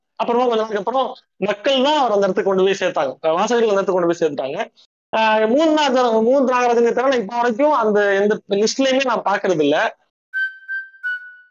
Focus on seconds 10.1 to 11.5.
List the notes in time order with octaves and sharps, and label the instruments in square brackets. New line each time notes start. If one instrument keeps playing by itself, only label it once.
[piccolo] G6
G6
F#6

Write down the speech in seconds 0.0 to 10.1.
அப்புறமா கொஞ்ச நாளுக்கு அப்புறம் மக்கள் தான் அவர் அந்த இடத்துக்கு கொண்டு போய் சேர்த்தாங்க. வாசகர்கள் அந்த இடத்துக்கு கொண்டு போய் சேர்த்தாங்க ஆஹ், மூன்றாவது மூன்று நாகராஜனை தவிர இப்போ வரைக்கும் அந்த எந்த லிஸ்ட்லயுமே நான் பாக்குறது இல்ல